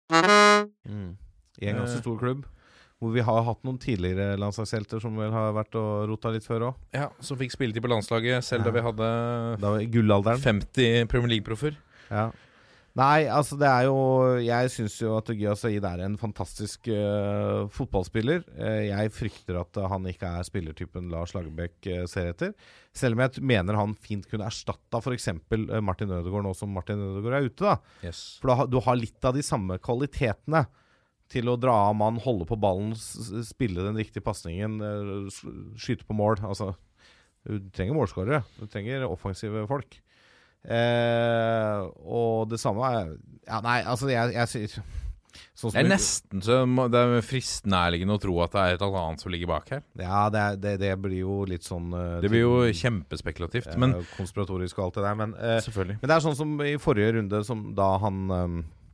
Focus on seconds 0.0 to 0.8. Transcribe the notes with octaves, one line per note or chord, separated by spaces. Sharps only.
E3
F#3
G#3